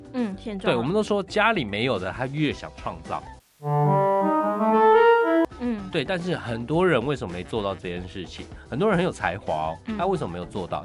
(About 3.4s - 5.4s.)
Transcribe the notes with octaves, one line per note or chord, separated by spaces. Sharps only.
D3
G3
D#4
G#3
A3
A4
A#4
E4